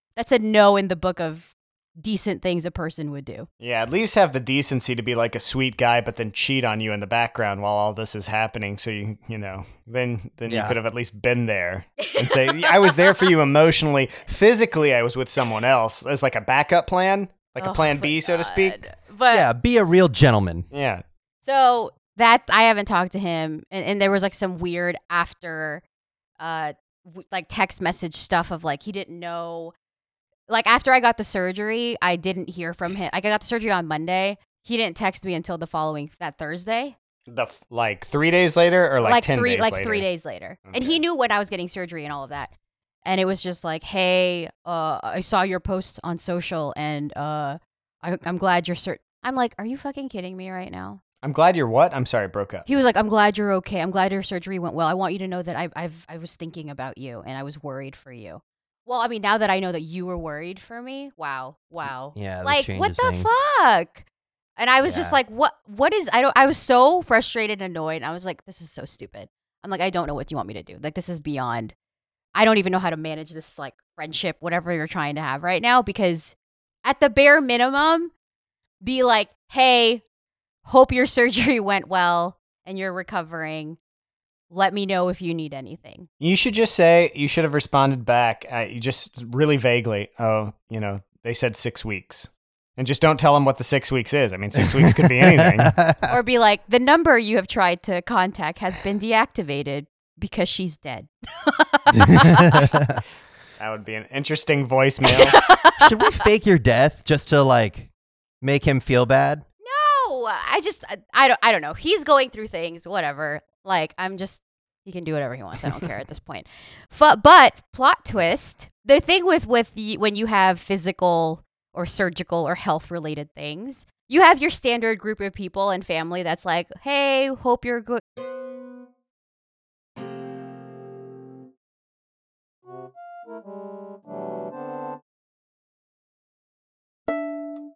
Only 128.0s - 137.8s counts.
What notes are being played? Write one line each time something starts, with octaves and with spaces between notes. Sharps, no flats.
B3 C5
C3 F3 A3 A#3 C4 G4
C3 F#4
F5
A3 E4 A#4
G3 G#3
B2 E3 F#3 G3 A3 D4
D3 B3 C4 D4 C5 A5
D4 E5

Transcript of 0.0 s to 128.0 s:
that's a no in the book of decent things a person would do Yeah, at least have the decency to be like a sweet guy, but then cheat on you in the background while all this is happening. So you, you know, then then you could have at least been there and say, "I was there for you emotionally, physically. I was with someone else as like a backup plan, like a Oh plan my B, so to speak." But Yeah. Be a real gentleman. Yeah, So that I haven't talked to him, and, and there was like some weird after, uh, w- like text message stuff of like he didn't know, like after I got the surgery, I didn't hear from him. Like I got the surgery on Monday. He didn't text me until the following that Thursday, the f- like three days later or like, ten three days like later. three days later, and he knew when I was getting surgery and all of that. And it was just like, hey, uh, I saw your post on social, and uh, I, I'm glad you're cert. I'm like, are you fucking kidding me right now? I'm glad you're what? I'm sorry, I broke up. He was like, "I'm glad you're okay. I'm glad your surgery went well. I want you to know that I, I've I was thinking about you and I was worried for you." Well, I mean, now that I know that you were worried for me, wow, wow, Yeah. like what the things. fuck? And I was just like, "What? What is?" I don't. I was so frustrated and annoyed. And I was like, "This is so stupid." I'm like, "I don't know what you want me to do. Like, this is beyond. I don't even know how to manage this like friendship, whatever you're trying to have right now. Because at the bare minimum, be like, hey, hope your surgery went well and you're recovering. Let me know if you need anything. You should just say you should have responded back. Uh, you just really vaguely. Oh, you know, they said six weeks, and just don't tell them what the six weeks is. I mean, six weeks could be anything. or be like, the number you have tried to contact has been deactivated because she's dead. That would be an interesting voicemail. Should we fake your death just to like make him feel bad? No, I just, I, I don't, I don't know. He's going through things, whatever. Like, I'm just, he can do whatever he wants. I don't care at this point. But, but plot twist. The thing with with the, when you have physical or surgical or health related things, you have your standard group of people and family that's like, "Hey, hope you're go-